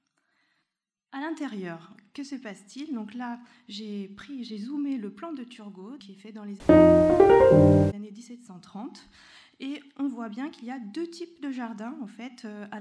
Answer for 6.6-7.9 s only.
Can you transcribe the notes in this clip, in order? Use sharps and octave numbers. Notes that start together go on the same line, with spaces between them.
F2 F3 D#4
F4
G4
A#4
C5
G2 D#3 G3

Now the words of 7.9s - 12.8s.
années 1730 Et on voit bien qu'il y a deux types de jardins en fait euh, à